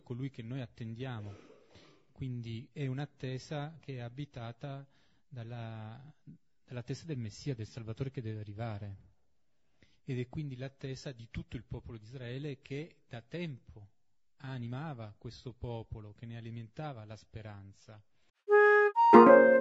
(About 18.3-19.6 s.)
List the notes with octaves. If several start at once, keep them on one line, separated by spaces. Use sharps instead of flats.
G#4
A#5
A#3 F4 G#4
C#4 C5